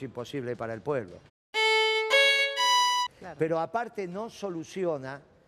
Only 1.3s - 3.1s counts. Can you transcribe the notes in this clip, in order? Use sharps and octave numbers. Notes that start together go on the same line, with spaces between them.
A4
C#5
B5